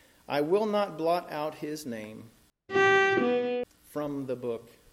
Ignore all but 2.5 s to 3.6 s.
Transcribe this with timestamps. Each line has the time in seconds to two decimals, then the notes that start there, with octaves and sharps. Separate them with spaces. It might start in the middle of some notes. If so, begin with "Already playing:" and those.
2.72 G4
3.21 B3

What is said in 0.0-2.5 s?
I will not blot out his name